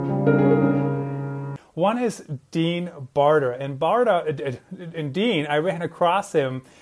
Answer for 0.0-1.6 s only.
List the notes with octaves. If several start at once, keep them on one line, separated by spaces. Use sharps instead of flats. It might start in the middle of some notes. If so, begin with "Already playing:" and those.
Already playing: C#3 F3
G3
C#3 A#4
G#4
C#4
A#4
C#3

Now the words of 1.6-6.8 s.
One is Dean Barter. And Barta, and Dean, I ran across him